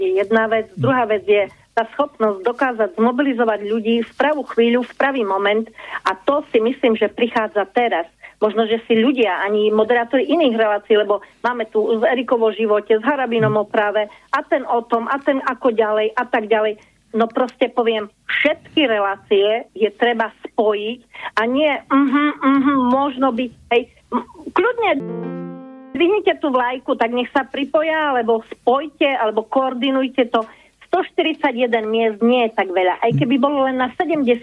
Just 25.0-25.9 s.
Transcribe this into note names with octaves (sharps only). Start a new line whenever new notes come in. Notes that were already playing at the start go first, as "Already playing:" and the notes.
Already playing: F3 A3
A#3
C4